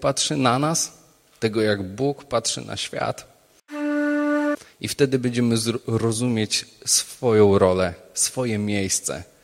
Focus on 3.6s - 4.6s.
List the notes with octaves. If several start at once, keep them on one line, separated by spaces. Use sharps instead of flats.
D4